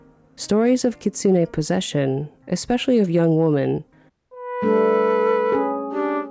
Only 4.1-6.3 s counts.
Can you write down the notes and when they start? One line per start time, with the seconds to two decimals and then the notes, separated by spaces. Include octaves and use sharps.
4.34 B4
4.62 G3 A3 D4 A4
5.52 C#4 G#4
5.92 D4 G4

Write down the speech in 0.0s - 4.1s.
Stories of kitsune possession, especially of young women,